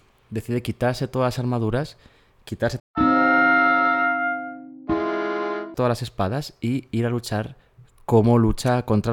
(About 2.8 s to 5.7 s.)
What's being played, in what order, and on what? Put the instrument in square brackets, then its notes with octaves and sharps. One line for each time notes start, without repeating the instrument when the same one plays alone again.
[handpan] C4 D#4 [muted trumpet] F5 [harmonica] A#5 E6
[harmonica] G#3 F4 [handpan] E4